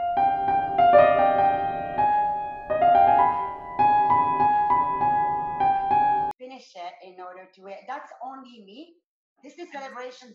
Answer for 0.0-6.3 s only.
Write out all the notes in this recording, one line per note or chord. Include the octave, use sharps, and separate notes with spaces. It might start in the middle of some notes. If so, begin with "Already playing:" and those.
Already playing: F5
G5
G5
F5
D5
D#5
G5
G5
G#5
D#5
F5
G5
G#5
B5
G#5
B5
G#5
B5
G#5
G5
G#5